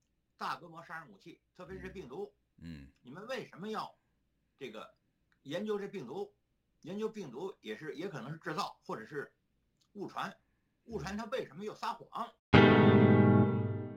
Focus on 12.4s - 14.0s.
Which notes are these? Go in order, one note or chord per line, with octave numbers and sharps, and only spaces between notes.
G#2 B2 D#3 F#3 G3 A3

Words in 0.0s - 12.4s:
大规模杀人武器？特别是病毒，嗯你们为什么要这个研究这病毒？研究病毒也是也可能是制造或者是误传，误传他为什么又撒谎？